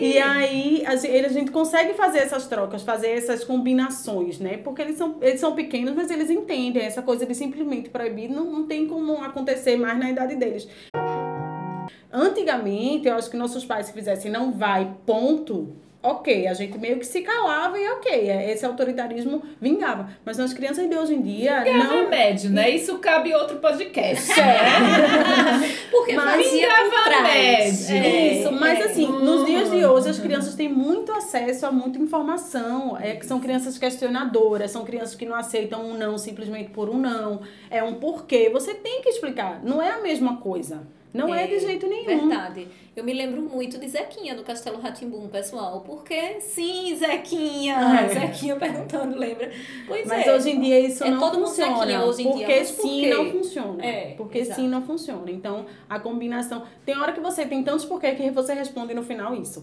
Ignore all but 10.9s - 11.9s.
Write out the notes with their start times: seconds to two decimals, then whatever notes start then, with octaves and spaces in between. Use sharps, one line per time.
10.94 D#3 F#4 A#4
11.15 C4
11.37 D#3
11.56 F#3